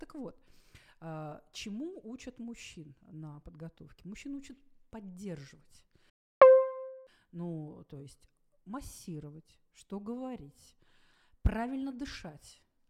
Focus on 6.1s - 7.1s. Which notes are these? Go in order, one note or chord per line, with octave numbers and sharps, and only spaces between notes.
C5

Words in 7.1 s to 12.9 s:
ну, то есть массировать, что говорить, правильно дышать.